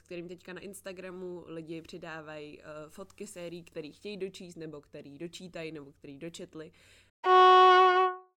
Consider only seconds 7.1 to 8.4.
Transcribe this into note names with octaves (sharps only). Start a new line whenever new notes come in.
F#4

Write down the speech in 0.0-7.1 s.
kterým teďka na Instagramu lidi přidávají uh, fotky sérií, který chtějí dočíst, nebo který dočítají, nebo který dočetli,